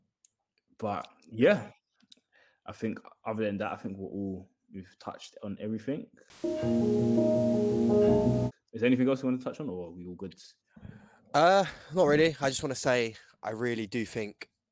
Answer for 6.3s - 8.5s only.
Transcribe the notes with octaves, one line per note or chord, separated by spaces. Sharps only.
D#4
A#2
G#3
A#2
D#4
A#2
G#3
A#2
G#3
B1
B2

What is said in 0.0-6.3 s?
but yeah, I think other than that, I think we're all we've touched on everything.